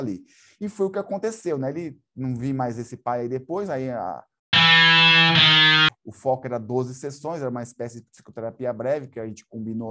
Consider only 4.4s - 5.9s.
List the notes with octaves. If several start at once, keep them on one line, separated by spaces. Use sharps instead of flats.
E3
D#3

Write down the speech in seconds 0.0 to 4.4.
ali. E foi o que aconteceu, né? Ele não vi mais esse pai aí depois, aí a,